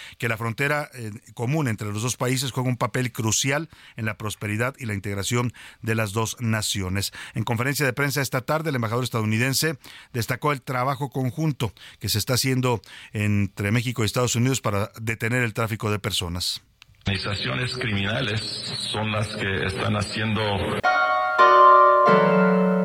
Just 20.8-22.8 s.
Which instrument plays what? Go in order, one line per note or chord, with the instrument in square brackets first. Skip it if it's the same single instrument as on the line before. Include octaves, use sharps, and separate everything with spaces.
[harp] D#5 F5 F#5 C#6 F6
F#4 A#4 D5 D#5 C6 D6
E3 F#3 A4 A#4 F5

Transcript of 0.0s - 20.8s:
que la frontera eh, común entre los dos países juega un papel crucial en la prosperidad y la integración de las dos naciones. En conferencia de prensa esta tarde, el embajador estadounidense destacó el trabajo conjunto que se está haciendo entre México y Estados Unidos para detener el tráfico de personas. Organizaciones criminales son las que están haciendo